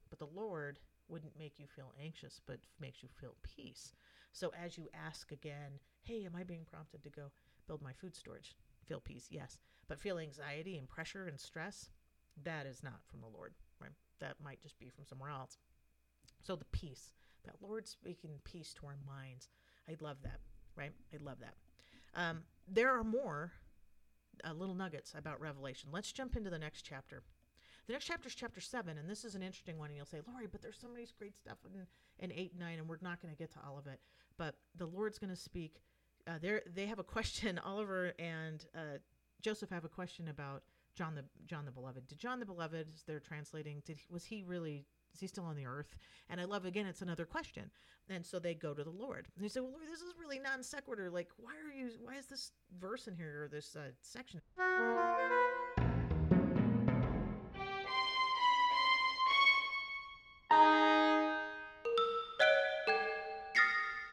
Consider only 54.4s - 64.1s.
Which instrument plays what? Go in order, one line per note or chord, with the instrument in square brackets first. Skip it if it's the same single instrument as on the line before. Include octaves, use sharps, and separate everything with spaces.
[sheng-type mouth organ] F#4
A#3
F4
C5
B4
[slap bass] A#1 E2
D#2
F3 A3 B3 C#4
A#2 G#3 A#3 B3
B2
E1 B1
[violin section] G4
C6
B5
C6
C#6
[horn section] D#4 G#4 [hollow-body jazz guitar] A#5
[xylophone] A#4
E6
C#5 D#5 F#5 F#6 D7 G7
A4 G5 G#6
D#6 F6 A6 A#6 C7 C#7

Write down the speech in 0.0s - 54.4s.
But the Lord wouldn't make you feel anxious, but makes you feel peace. So as you ask again, hey, am I being prompted to go build my food storage? Feel peace, yes. But feel anxiety and pressure and stress, that is not from the Lord, right? That might just be from somewhere else. So the peace that Lord speaking peace to our minds. I love that, right? I love that. Um, there are more uh, little nuggets about Revelation. Let's jump into the next chapter. The next chapter is chapter seven, and this is an interesting one. And you'll say, Lori, but there's so many great stuff in, in eight and nine, and we're not going to get to all of it. But the Lord's going to speak. Uh, they have a question. Oliver and uh, Joseph have a question about John the John the Beloved. Did John the Beloved, they're translating, did was he really is he still on the earth? And I love again, it's another question. And so they go to the Lord. And they say, Well, Lord, this is really non sequitur. Like, why are you? Why is this verse in here or this uh, section?